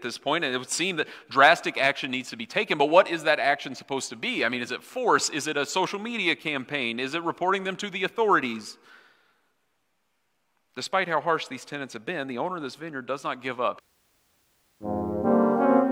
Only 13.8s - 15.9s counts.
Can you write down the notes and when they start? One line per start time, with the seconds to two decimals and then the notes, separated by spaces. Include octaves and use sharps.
14.83 F2 G#2
15.23 D3 G3 A#3 C4
15.59 C4 C#4 F#4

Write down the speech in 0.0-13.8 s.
this point, and it would seem that drastic action needs to be taken. But what is that action supposed to be? I mean, is it force? Is it a social media campaign? Is it reporting them to the authorities? Despite how harsh these tenants have been, the owner of this vineyard does not give up.